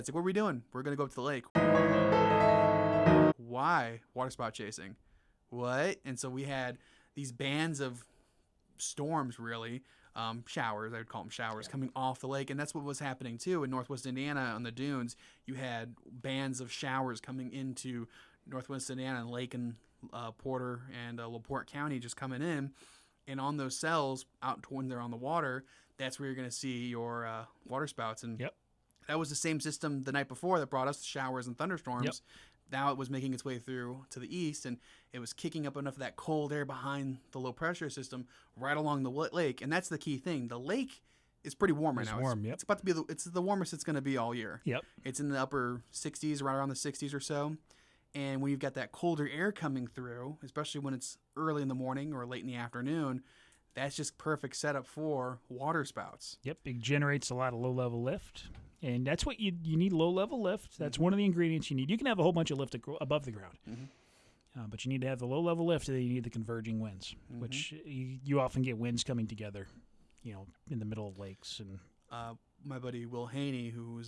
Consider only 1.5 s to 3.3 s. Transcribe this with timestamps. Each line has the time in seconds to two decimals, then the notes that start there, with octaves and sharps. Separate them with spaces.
1.55 G#1 G#2 E3 D#5
1.75 C#5
1.93 C5
2.12 A4
2.30 D#5
2.40 E5
2.48 D#5
2.93 E5
3.06 D#2 D#3 F#3 D#5